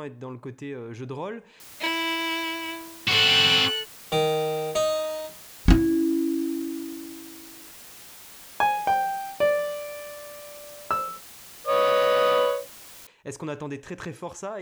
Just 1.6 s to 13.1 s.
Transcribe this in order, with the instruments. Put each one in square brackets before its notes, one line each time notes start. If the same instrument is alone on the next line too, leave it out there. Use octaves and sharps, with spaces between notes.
[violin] E4
[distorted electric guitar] C4 F#4 [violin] A4 F#6
[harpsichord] D#3
D#4
[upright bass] C#4 E4
[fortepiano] G#5
G5
D5
E6
[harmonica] B4 C#5 D#5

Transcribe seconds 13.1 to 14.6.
Est-ce qu'on attendait très très fort ça?